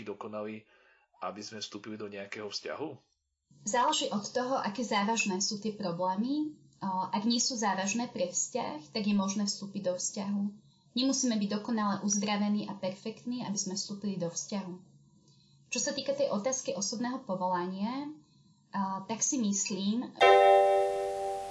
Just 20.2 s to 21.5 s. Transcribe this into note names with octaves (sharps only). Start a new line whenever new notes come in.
G4 B4 D5 F5 G5